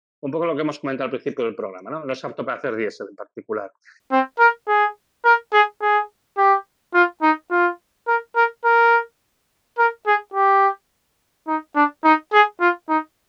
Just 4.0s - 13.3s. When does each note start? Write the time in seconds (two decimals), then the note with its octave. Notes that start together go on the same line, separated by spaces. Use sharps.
4.11 C4
4.39 A#4
4.68 G#4
5.25 A#4
5.53 G#4
5.81 G#4
6.38 G4
6.94 F4
7.22 D#4
7.51 F4
8.07 A#4
8.36 A#4
8.65 A#4
9.78 A#4
10.07 G#4
10.34 G4
11.48 D#4
11.75 D4
12.04 D#4
12.33 G#4
12.60 F4
12.89 D#4